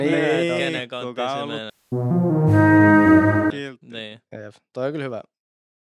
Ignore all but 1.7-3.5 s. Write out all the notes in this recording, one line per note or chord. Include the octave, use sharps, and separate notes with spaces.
B2
F3
D#3
G#2 D#4
F#2
G#2